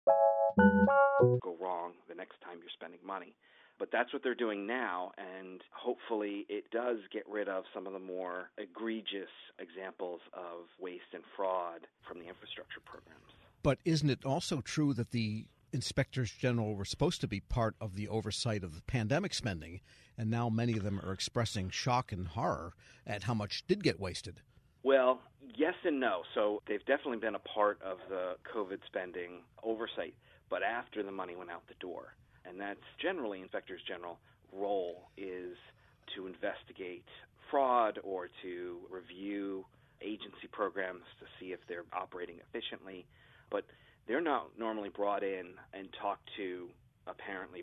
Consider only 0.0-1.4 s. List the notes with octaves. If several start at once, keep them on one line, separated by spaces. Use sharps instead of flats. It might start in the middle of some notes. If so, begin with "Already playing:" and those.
C#5 E5 G#5
F2 G3 G#3 B4 A5 F#6
C#5 G#5 C#6 F6
B2 F#4 B4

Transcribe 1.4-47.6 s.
go wrong the next time you're spending money. But that's what they're doing now, and hopefully it does get rid of some of the more egregious examples of waste and fraud from the infrastructure programs. But isn't it also true that the inspectors general were supposed to be part of the oversight of the pandemic spending, and now many of them are expressing shock and horror at how much did get wasted? Well, yes and no. So they've definitely been a part of the COVID spending oversight, but after the money went out the door. And that's generally inspectors general role is to investigate fraud or to review agency programs to see if they're operating efficiently. But they're not normally brought in and talked to apparently